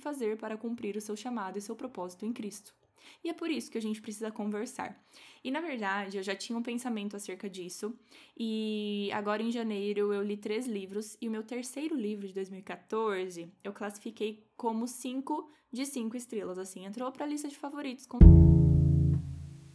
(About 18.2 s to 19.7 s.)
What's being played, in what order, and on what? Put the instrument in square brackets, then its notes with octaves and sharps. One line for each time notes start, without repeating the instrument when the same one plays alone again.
[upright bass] E2 C#3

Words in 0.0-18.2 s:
fazer para cumprir o seu chamado e seu propósito em Cristo. E é por isso que a gente precisa conversar. E na verdade, eu já tinha um pensamento acerca disso, e agora em janeiro eu li três livros, e o meu terceiro livro de 2014 eu classifiquei como 5 de 5 estrelas, assim, entrou para a lista de favoritos, com